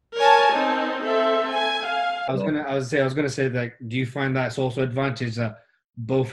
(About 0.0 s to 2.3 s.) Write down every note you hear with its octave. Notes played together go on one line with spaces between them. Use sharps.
A#4 C#5 G#5 A5
C4 D#4
C4 A4 E5
G#5
F5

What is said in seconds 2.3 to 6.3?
I was know. gonna, I was say, I was gonna say that. Do you find that it's also advantage that both